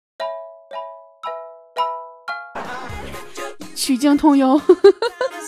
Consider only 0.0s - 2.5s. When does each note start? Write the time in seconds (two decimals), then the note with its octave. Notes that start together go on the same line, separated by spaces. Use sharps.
0.20 C#5 E5 G#5 B5
0.71 C#5 E5 G#5 B5
1.23 B4 E5 G#5 B5 E6
1.76 B4 E5 G#5 B5 E6
2.28 F5 G#5 C#6 F6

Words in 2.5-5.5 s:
曲径通幽。